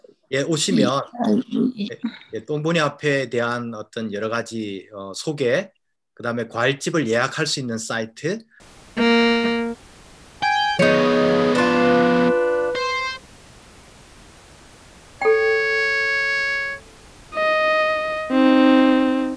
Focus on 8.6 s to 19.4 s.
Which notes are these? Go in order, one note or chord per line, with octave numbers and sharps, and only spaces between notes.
A#3
G5 G#5
F3 B3 D#4 G#4 C#5
D4 F4 B4
C5
A4 C#5 G5
D#5
C4 D#4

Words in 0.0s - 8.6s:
에 오시면 예, 똥본위 화폐에 대한 어떤 여러 가지 어, 소개, 그 다음에 과일집을 예약할 수 있는 사이트,